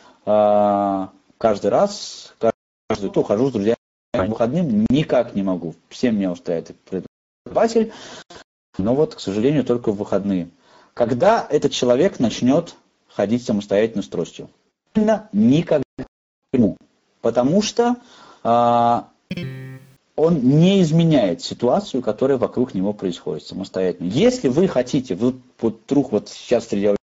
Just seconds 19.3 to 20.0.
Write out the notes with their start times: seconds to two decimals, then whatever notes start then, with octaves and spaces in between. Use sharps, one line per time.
19.31 F#3
19.37 F3
19.42 C3